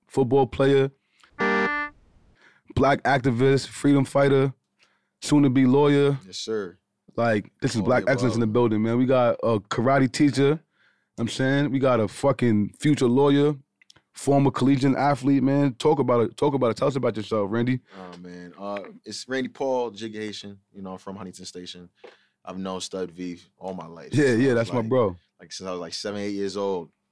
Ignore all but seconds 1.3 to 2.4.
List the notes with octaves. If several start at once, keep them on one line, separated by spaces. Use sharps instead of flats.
G3 A#3 D4